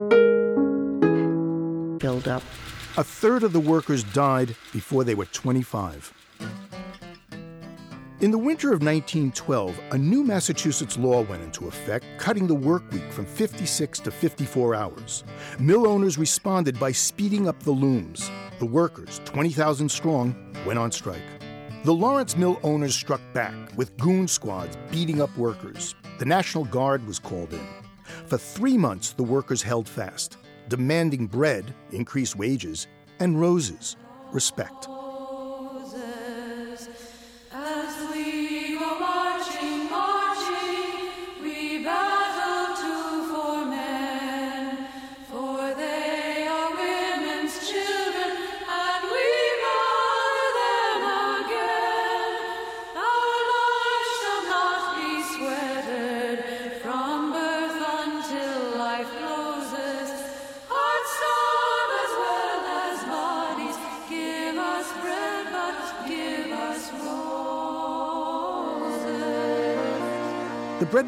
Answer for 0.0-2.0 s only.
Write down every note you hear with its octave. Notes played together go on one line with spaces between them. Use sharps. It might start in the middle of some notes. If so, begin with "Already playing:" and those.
Already playing: G#3
G#3 A#4
C#4
E3 G#4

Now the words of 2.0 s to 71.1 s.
build up. A third of the workers died before they were 25. In the winter of 1912, a new Massachusetts law went into effect, cutting the work week from 56 to 54 hours. Mill owners responded by speeding up the looms. The workers, 20,000 strong, went on strike. The Lawrence Mill owners struck back, with goon squads beating up workers. The National Guard was called in. For three months, the workers held fast, demanding bread, increased wages, and roses, respect. Bread